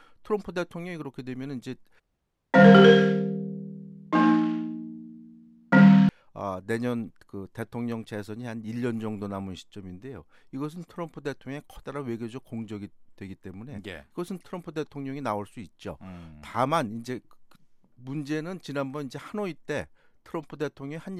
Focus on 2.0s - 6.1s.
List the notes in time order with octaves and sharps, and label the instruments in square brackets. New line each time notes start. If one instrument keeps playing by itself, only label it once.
[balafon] D#3 G3 C4 C5
A#4
G4
A#4
F3 A#3 D#4
D#3 G3 C4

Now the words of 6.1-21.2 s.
아, 내년 그 대통령 재선이 한 1년 정도 남은 시점인데요. 이것은 트럼프 대통령의 커다란 외교적 공적이 되기 때문에 예. 그것은 트럼프 대통령이 나올 수 있죠. 음. 다만 이제 그 문제는 지난번 이제 하노이 때 트럼프 대통령이 한